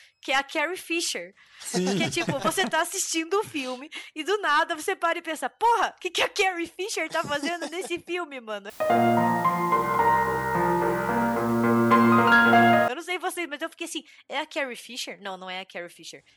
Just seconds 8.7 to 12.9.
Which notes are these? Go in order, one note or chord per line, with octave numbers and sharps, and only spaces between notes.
D#5
A#2 F5
F3 A#5
F3 C6
C2 C6
C6
C2 A#5
C2
F3
C2
A#3
A#2
A#2
A#2 C6
D#6
A#3
F6
G#6
A#2
F5
D#5